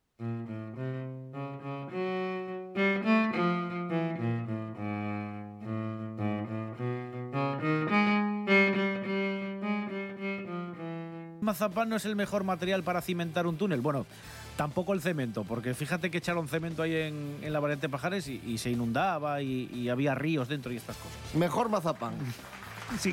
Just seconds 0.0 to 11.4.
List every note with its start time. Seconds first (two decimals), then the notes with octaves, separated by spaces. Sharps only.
0.19 A#2
0.48 A2
0.77 C3
1.34 C#3
1.62 C#3
1.90 F#3
2.76 G3
3.04 A3
3.34 F3
3.90 E3
4.19 A#2
4.48 A2
4.76 G#2
5.62 A2
6.18 G#2
6.48 A2
6.76 B2
7.33 C#3
7.62 D#3
7.90 G#3
8.47 G3
8.76 G3
9.05 G3
9.62 G#3
9.90 G3
10.19 G3
10.48 F3
10.76 E3